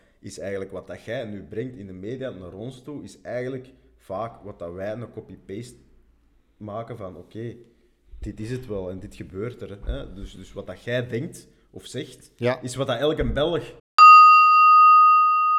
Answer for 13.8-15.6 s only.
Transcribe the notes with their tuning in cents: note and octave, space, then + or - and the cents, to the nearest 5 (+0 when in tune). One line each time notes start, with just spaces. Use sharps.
D#6 +0